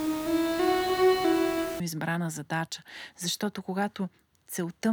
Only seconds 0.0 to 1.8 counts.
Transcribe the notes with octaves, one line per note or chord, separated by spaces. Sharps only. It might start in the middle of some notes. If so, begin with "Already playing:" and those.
Already playing: D#4
E4
F#4
F#4
E4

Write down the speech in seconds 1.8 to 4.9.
избрана задача. Защото когато целта